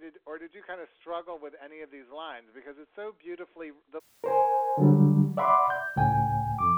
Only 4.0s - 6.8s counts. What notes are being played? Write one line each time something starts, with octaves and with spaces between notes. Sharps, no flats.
A#4 C5 G#5
D3 F#3 G3
D5 E5 F#5 B5 C6 D6
G6
C#2 A2 G5 G#5
F2 D6